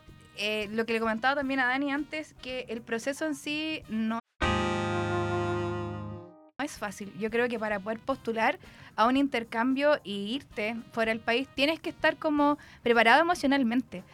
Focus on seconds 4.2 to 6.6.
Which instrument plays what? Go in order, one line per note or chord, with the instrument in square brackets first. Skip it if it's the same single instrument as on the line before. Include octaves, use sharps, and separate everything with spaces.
[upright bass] D#2 G#2 [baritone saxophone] F3 [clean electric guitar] D#4 G4 G#4 [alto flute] F4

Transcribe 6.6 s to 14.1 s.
es fácil. Yo creo que para poder postular a un intercambio y irte fuera del país, tienes que estar como preparado emocionalmente.